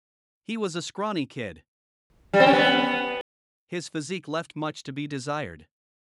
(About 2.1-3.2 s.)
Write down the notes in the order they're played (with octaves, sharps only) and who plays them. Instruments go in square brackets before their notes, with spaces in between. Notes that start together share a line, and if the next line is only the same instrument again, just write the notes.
[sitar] G3
C4
C#4
B3